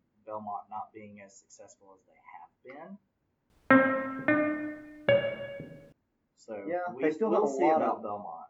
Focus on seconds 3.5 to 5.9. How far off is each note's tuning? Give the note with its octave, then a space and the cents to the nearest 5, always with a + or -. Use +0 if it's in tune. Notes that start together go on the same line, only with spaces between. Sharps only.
C4 +25
D4 +45
C#5 +15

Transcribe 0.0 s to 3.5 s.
Belmont not being as successful as they have been.